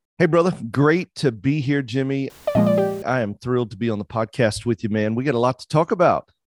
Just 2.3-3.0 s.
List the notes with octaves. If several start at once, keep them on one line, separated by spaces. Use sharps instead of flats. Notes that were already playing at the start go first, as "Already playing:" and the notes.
D5
A#2 F3 G#3 D#5
D5
G4